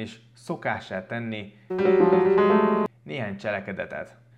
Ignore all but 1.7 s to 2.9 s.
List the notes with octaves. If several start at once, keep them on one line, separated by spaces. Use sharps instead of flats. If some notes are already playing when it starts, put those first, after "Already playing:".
Already playing: F#3
G3
F#3
F3
F#3
G3
G#3
A3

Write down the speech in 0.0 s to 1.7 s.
is szokássá tenni